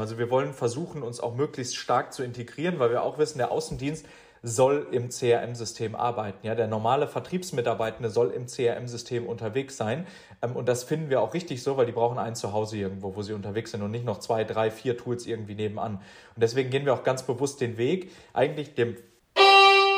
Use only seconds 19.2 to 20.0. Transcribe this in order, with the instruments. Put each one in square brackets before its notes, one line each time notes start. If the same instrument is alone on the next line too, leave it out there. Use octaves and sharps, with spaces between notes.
[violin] G4